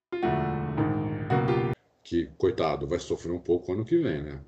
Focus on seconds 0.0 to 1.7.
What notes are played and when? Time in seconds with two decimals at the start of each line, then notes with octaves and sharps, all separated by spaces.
0.12 F4
0.23 E1 D2 D3 F3 A3 F#4
0.77 A#1 G#2 D#3
1.30 C#2 B2 F#3 A#3 F#4
1.48 F4 G4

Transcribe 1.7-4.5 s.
Que, coitado, vai sofrer um pouco ano que vem, né?